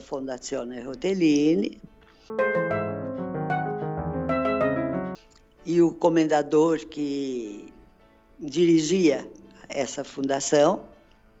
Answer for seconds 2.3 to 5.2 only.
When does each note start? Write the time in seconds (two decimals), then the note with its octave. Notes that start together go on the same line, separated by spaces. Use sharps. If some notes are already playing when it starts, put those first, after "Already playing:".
Already playing: A3
2.39 G#3 C5
2.55 E3 C5
2.70 G#2 E5
2.87 C#4
3.03 C4
3.18 F#3
3.34 D#3
3.50 D#3 F#5
3.65 G#3
3.82 D#3
3.97 E2
4.13 C4
4.29 C4 E5
4.45 G#3 E5
4.61 C#3 D#5
4.76 E4
4.93 F#3